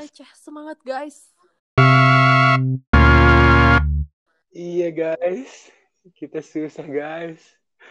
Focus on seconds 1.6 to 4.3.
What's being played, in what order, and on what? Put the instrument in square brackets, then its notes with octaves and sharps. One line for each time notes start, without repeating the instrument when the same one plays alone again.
[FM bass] C3 [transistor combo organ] E5 F5 C#6
[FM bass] D2 [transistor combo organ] A#2 C#4 F4